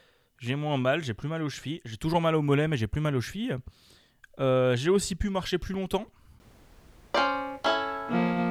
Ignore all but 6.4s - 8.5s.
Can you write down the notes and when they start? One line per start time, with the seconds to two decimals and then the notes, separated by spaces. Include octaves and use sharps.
7.14 C#4 C5 D5
7.64 C#4 E4 A4
8.09 F3 A#3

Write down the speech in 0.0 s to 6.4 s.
J'ai moins mal, j'ai plus mal aux chevilles. J'ai toujours mal aux mollets, mais j'ai plus mal aux chevilles. Euh, j'ai aussi pu marcher plus longtemps.